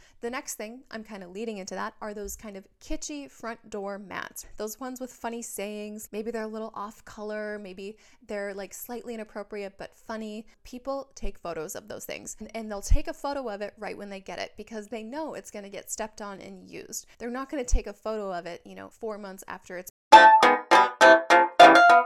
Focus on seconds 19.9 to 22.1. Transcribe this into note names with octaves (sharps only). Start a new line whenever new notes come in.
D3 F3 A3 A5
D#3 G#3 B3
B2 G3 B3
C3 E3 A3
C#3 F3 A#3
C#3 E3 G3 B3 F5
F5
B3